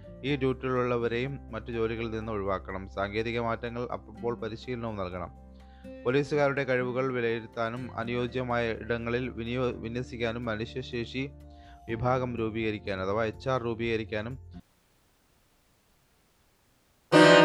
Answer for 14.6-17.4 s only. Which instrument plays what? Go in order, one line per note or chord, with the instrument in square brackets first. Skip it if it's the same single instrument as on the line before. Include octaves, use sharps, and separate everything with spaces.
[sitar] E3 F3 D4 [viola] D#4 F#4